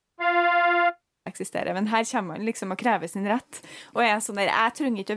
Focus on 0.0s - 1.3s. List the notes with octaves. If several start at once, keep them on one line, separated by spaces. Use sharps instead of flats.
F4 F5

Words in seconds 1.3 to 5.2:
jeg eksisterer. Men her kommer han liksom og krever sin rett. Og jeg er sånn der, jeg trenger ikke